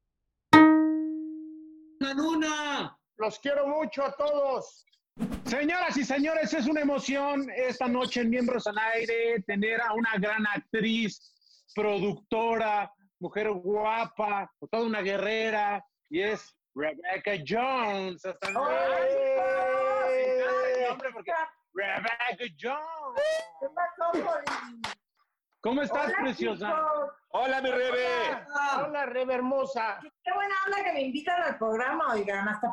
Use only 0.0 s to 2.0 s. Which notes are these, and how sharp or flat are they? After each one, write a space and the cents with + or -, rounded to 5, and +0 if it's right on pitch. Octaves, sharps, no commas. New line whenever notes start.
D#4 +15